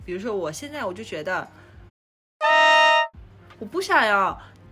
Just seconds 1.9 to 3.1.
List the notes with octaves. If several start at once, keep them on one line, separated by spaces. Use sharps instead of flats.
D#5 E5 A#5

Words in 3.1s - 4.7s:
我不想要，